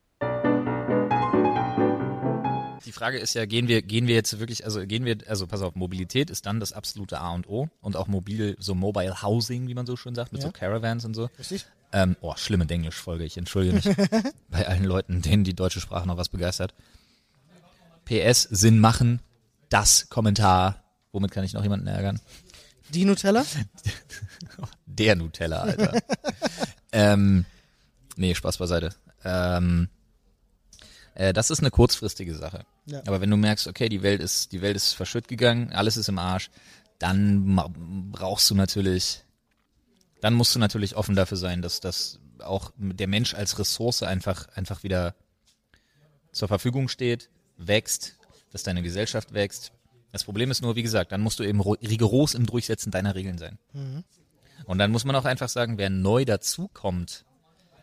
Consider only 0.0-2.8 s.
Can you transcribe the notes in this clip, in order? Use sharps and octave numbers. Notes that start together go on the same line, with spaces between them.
B1 D5
B2 G#3 B3 D4
B1
B2 G#3 B3 D4
B1 G#5
C6
A2 F#3 B3 D4
G#5
B1 G5
A2 F#3 B3 D4
C2
C3 E3 A3
C2 G#5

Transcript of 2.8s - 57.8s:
Die Frage ist ja, gehen wir, gehen wir jetzt wirklich, also gehen wir, also pass auf, Mobilität ist dann das absolute A und O und auch mobil, so Mobile Housing, wie man so schön sagt, mit Ja. so Caravans und so. Richtig? Ähm, oh, schlimme Denglisch-Folge, ich entschuldige mich bei allen Leuten, denen die deutsche Sprache noch was begeistert. PS, Sinn machen, das Kommentar. Womit kann ich noch jemanden ärgern? Die Nutella? Der Nutella, Alter. ähm, nee, Spaß beiseite. Ähm, äh, das ist eine kurzfristige Sache. Ja. Aber wenn du merkst, okay, die Welt ist, die Welt ist verschütt gegangen, alles ist im Arsch, dann brauchst du natürlich, dann musst du natürlich offen dafür sein, dass das auch der Mensch als Ressource einfach, einfach wieder zur Verfügung steht, wächst, dass deine Gesellschaft wächst. Das Problem ist nur, wie gesagt, dann musst du eben ro- rigoros im Durchsetzen deiner Regeln sein. Und dann muss man auch einfach sagen, wer neu dazukommt,